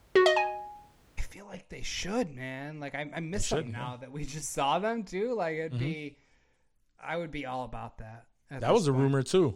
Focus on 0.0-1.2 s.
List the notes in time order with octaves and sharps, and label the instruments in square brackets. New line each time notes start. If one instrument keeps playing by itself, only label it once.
[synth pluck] F#4
D#5
G#5